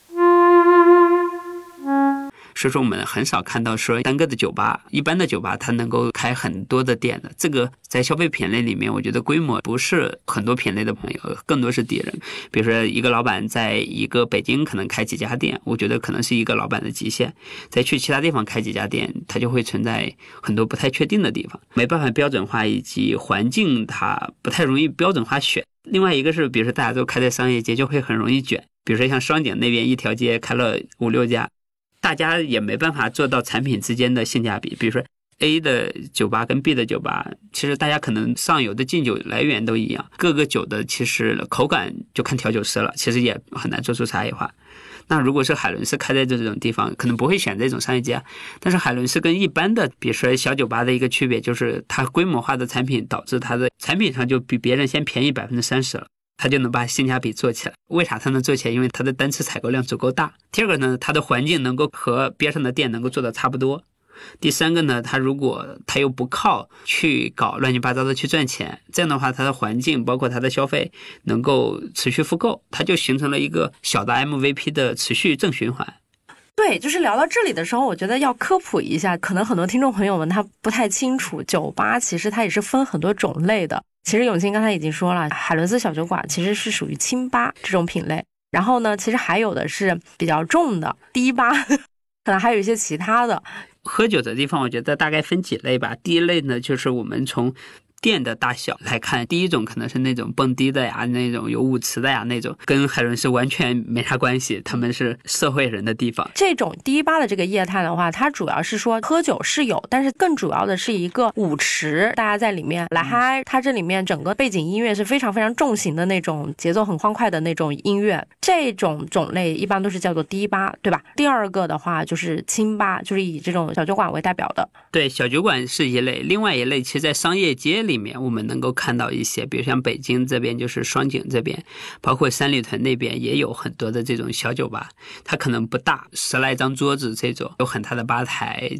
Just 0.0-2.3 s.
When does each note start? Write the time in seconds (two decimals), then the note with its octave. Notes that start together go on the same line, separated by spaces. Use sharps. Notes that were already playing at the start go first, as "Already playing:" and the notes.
0.11 F4
1.80 C#4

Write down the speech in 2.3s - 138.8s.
所以说，我们很少看到说单个的酒吧，一般的酒吧它能够开很多的店的。这个在消费品类里面，我觉得规模不是很多品类的朋友，更多是敌人。比如说，一个老板在一个北京可能开几家店，我觉得可能是一个老板的极限。再去其他地方开几家店，它就会存在很多不太确定的地方，没办法标准化，以及环境它不太容易标准化选。另外一个是，比如说大家都开在商业街，就会很容易卷。比如说像双井那边一条街开了五六家。大家也没办法做到产品之间的性价比，比如说 A 的酒吧跟 B 的酒吧，其实大家可能上游的进酒来源都一样，各个酒的其实口感就看调酒师了，其实也很难做出差异化。那如果是海伦斯开在这种地方，可能不会选这种商业街，但是海伦斯跟一般的，比如说小酒吧的一个区别就是，它规模化的产品导致它的产品上就比别人先便宜百分之三十了。他就能把性价比做起来。为啥他能做起来？因为他的单次采购量足够大。第二个呢，他的环境能够和边上的店能够做的差不多。第三个呢，他如果他又不靠去搞乱七八糟的去赚钱，这样的话，他的环境包括他的消费能够持续复购，他就形成了一个小的 MVP 的持续正循环。对，就是聊到这里的时候，我觉得要科普一下，可能很多听众朋友们他不太清楚，酒吧其实它也是分很多种类的。其实永清刚才已经说了，海伦斯小酒馆其实是属于轻吧这种品类。然后呢，其实还有的是比较重的低吧，可能还有一些其他的。喝酒的地方，我觉得大概分几类吧。第一类呢，就是我们从。店的大小来看，第一种可能是那种蹦迪的呀，那种有舞池的呀，那种跟海伦是完全没啥关系，他们是社会人的地方。这种迪吧的这个业态的话，它主要是说喝酒是有，但是更主要的是一个舞池，大家在里面来嗨。它这里面整个背景音乐是非常非常重型的那种，节奏很欢快的那种音乐。这种种类一般都是叫做迪吧，对吧？第二个的话就是清吧，就是以这种小酒馆为代表的。对，小酒馆是一类，另外一类其实，在商业街里。里面我们能够看到一些，比如像北京这边就是双井这边，包括三里屯那边也有很多的这种小酒吧，它可能不大，十来张桌子这种，有很大的吧台。